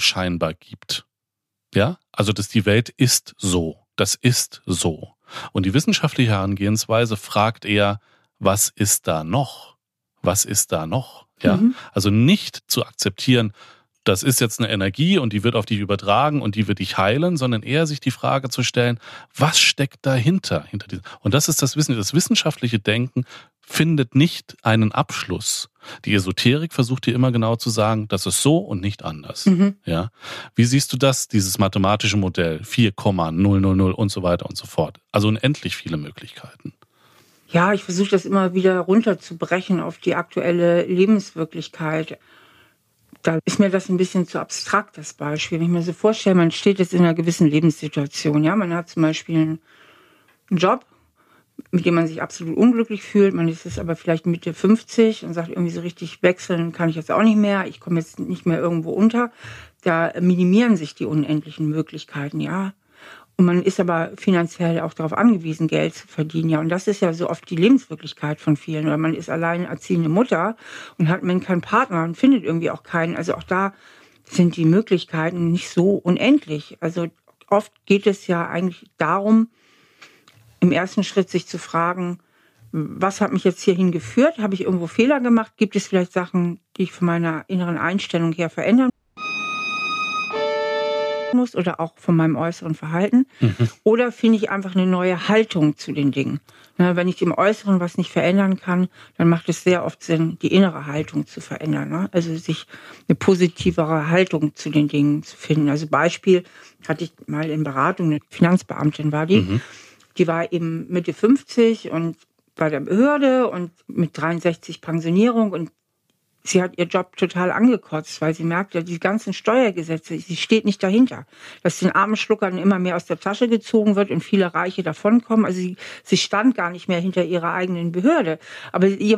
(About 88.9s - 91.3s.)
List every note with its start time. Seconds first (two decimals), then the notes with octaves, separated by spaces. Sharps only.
89.20 D#6
90.32 A4 D5